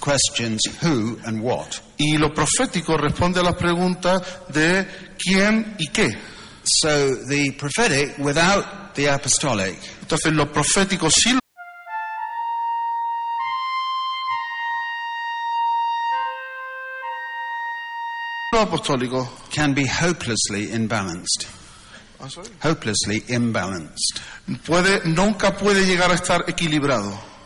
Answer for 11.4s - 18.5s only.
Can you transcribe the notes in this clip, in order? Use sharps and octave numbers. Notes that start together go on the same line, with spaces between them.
F5
A5
A#5
C6
A#5
C5
A#5